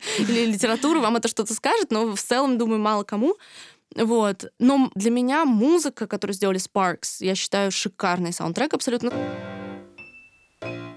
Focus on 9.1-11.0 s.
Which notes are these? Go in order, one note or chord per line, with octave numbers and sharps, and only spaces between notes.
A#1 G2 G3 G4 C5
E7
A#1 D#7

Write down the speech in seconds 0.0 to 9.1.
или литературы, вам это что-то скажет, но в целом, думаю, мало кому. Вот. Но для меня музыка, которую сделали Sparks, я считаю шикарный саундтрек абсолютно.